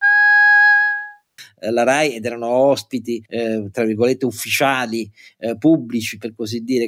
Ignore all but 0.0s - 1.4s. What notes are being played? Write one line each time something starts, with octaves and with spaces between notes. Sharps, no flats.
G#5